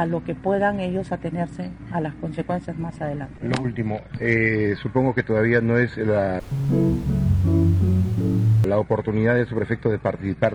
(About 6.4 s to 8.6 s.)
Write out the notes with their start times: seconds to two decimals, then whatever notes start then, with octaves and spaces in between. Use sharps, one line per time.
6.51 C#3
6.69 F#3 B3 E4 A4
6.88 C#2
7.06 C#3 F#3 A3
7.24 F#2
7.44 E3 C#4 E4
7.62 F#2
7.81 F#3 A3 F#4
7.99 A2
8.17 F#3 C#4 E4 A4
8.37 A2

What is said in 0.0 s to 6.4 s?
lo que puedan ellos atenerse a las consecuencias más adelante. Lo último, eh, supongo que todavía no es la,